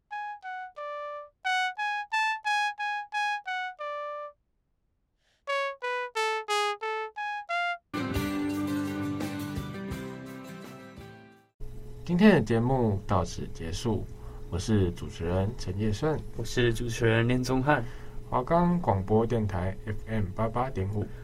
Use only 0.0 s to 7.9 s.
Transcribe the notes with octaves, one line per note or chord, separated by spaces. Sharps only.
G#5
F#5
D5
F#5
G#5
A5
G#5
G#5
G#5
F#5
D5
C#5
B4
A4
G#4
A4
G#5
F5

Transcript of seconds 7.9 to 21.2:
今天的节目到此结束，我是主持人陈业顺，我是主持人连宗翰，华冈广播电台 FM 八八点五，